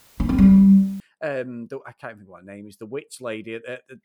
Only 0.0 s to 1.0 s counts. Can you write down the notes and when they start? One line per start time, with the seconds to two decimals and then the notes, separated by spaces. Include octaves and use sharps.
0.20 C#4
0.29 C4
0.38 G3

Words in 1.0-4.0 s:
um, the, I can't remember what her name is, the witch lady at, at, at-